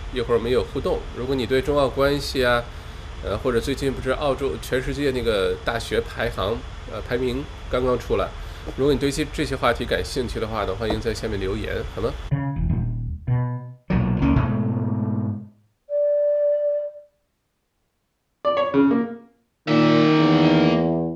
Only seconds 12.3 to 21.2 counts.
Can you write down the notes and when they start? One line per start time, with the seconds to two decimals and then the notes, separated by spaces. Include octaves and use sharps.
12.32 C#3
12.56 E1
12.70 D#1
13.28 B2
13.90 B1 A#2 F#3
14.22 C#2 A#3 C#4
14.36 G#2 B2 G#3 A3
15.89 D5
18.45 D5
18.57 C#5
18.74 C#3
18.91 A#3
19.68 A#2 D#3 A#3 E5
20.18 E2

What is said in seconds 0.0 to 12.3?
一会儿我们有互动。如果你对中澳关系啊，呃，或者最近不是澳洲全世界那个大学排行呃排名刚刚出来，如果你对这这些话题感兴趣的话呢，欢迎在下面留言，好吗？